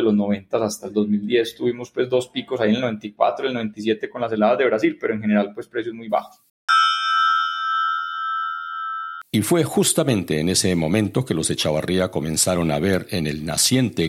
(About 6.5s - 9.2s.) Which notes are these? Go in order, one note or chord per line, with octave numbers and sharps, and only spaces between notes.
E6 F6 G6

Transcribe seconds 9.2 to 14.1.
Y fue justamente en ese momento que los Echavarría comenzaron a ver en el naciente